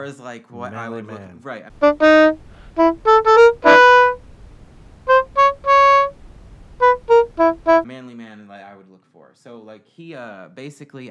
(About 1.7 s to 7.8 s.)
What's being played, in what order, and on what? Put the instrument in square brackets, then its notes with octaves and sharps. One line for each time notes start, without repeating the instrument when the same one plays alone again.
[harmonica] D4
D#4
E4
A4
A4
A#4
D4 E4 B4
C5
C#5
C#5
B4
A#4
E4
E4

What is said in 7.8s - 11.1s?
manly man, and like I would look for. So like he uh basically,